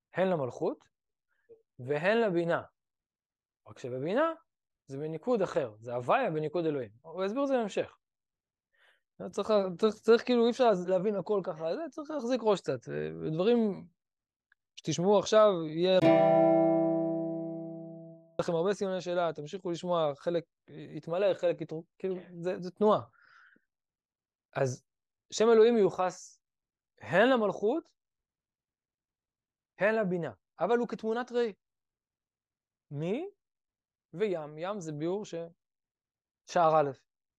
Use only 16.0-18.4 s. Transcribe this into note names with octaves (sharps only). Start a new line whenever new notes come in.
E3 G3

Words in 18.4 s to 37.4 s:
לכם הרבה סימני שאלה, תמשיכו לשמוע, חלק יתמלא, חלק יתרוק, כאילו, זה, זה תנועה. אז שם אלוהים מיוחס הן למלכות, הן לבינה, אבל הוא כתמונת ראי. מי וים, ים זה ביאור ששער א',